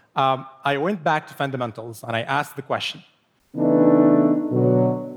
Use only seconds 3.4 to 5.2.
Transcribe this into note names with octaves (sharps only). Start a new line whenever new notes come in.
C#3 E3 A3 B3 D4 D#4
B2 D3 F#3